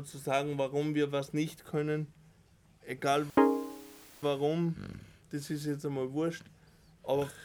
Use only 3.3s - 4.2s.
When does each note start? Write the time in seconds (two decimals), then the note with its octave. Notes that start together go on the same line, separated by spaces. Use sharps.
3.37 C#4 D#4 G#4 A#4 G#5 C6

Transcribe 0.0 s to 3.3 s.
zu sagen, warum wir was nicht können, egal